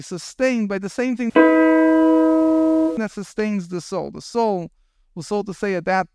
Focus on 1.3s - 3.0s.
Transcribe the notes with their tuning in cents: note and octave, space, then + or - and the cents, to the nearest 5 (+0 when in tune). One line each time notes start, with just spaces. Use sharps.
D#4 +40 B4 +0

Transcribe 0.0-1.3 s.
sustained by the same thing